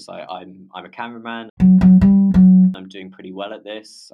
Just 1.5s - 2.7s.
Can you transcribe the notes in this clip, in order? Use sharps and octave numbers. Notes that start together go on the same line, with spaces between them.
F#3
F#3
G3
F#3